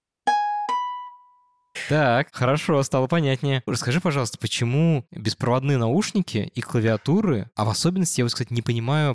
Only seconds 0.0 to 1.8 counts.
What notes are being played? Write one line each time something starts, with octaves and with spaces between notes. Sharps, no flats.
G#5
B5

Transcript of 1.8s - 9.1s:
Так, хорошо, стало понятнее. Расскажи, пожалуйста, почему беспроводные наушники и клавиатуры, а в особенности я, вот, кстати, не понимаю